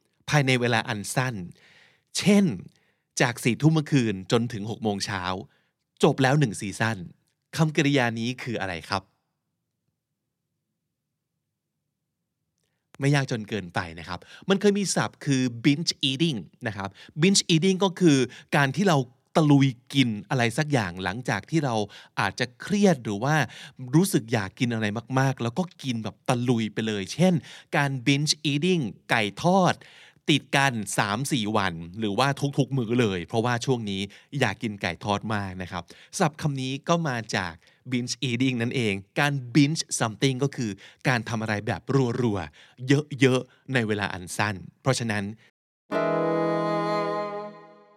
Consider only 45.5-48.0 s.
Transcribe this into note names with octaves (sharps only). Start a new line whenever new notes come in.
E3 G#3 D4 A#4 E5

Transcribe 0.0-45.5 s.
ภายในเวลาอันสั้นเช่นจากสี่ทุ่มเมื่อคืนจนถึงหกโมงเช้า จบแล้วหนึ่ง season คำกริยานี้คืออะไรครับไม่ยากจนเกินไปนะครับ มันเคยมีศัพท์คือ binge eating นะครับ binge eating ก็คือ การที่เราตะลุยกินอะไรสักอย่างหลังจากที่เราอาจจะเครียดหรือว่ารู้สึกอยากกินอะไรมากๆ แล้วก็กินแบบตะลุยไปเลย เช่น การ binge eating ไก่ทอด ติดกัน 3-4 วัน หรือว่าทุกๆ มื้อเลย เพราะว่าช่วงนี้ อยากกินไก่ทอดมากนะครับศัพท์คำนี้ก็มาจาก binge eating นั่นเอง การ binge something ก็คือ การทำอะไรแบบรัวๆเยอะๆ ในเวลาอันสั้น เพราะฉะนั้น